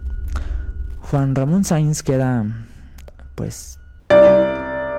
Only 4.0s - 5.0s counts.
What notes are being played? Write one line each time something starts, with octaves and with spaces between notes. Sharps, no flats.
C2 D5
C2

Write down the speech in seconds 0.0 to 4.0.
Juan Ramón Sainz queda, pues,